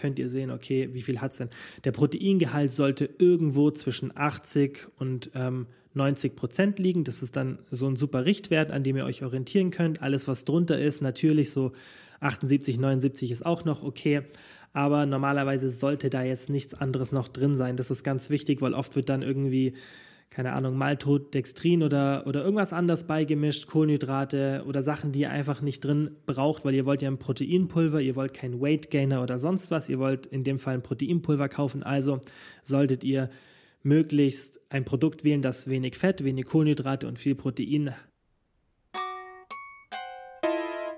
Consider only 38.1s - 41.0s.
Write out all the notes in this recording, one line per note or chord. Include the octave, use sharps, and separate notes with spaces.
F#4 A#5 D6
C#6
C5 F#5 G5
E4 F4 A4 D#5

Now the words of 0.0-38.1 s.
könnt ihr sehen, okay, wie viel hat's denn. Der Proteingehalt sollte irgendwo zwischen 80 und ähm, 90 Prozent liegen. Das ist dann so ein super Richtwert, an dem ihr euch orientieren könnt. Alles, was drunter ist, natürlich so 78, 79 ist auch noch okay. Aber normalerweise sollte da jetzt nichts anderes noch drin sein. Das ist ganz wichtig, weil oft wird dann irgendwie keine Ahnung, Maltodextrin oder, oder irgendwas anderes beigemischt, Kohlenhydrate oder Sachen, die ihr einfach nicht drin braucht, weil ihr wollt ja ein Proteinpulver, ihr wollt kein Weight Gainer oder sonst was, ihr wollt in dem Fall ein Proteinpulver kaufen, also solltet ihr möglichst ein Produkt wählen, das wenig Fett, wenig Kohlenhydrate und viel Protein